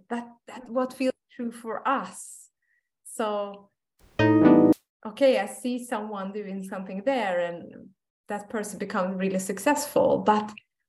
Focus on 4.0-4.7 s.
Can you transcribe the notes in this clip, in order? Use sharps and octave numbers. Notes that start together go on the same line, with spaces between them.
A2 D#4 D#5
E3 G3 B3 D4